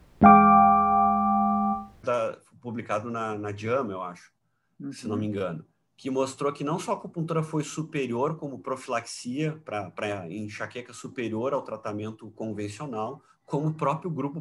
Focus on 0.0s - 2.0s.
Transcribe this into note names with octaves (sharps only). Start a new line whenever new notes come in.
E2 G#3 F5 G5 D6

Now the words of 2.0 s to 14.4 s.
da, publicado na, na JAMA, eu acho, uhum. se não me engano, que mostrou que não só a acupuntura foi superior como profilaxia para enxaqueca superior ao tratamento convencional, como o próprio grupo